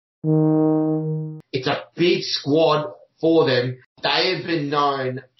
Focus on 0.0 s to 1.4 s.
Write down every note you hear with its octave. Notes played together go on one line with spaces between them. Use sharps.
D#3